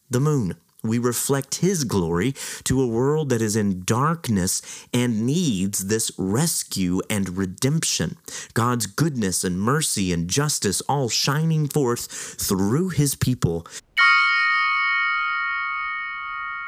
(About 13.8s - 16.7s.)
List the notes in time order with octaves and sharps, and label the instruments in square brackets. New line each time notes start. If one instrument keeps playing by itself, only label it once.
[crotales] C#6 D#6 F6 A#6 C#7 F#7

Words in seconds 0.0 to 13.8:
the moon we reflect His glory to a world that is in darkness and needs this rescue and redemption. God's goodness and mercy and justice all shining forth through His people